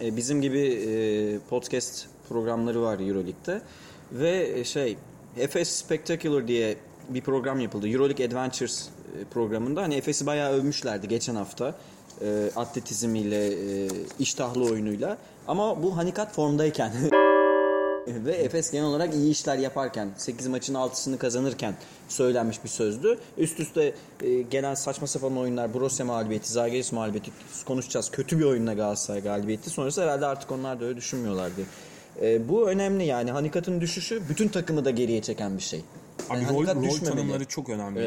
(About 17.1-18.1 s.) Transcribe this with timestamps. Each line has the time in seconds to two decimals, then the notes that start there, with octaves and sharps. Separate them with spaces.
17.11 D#4 G4 C#5 D5 B5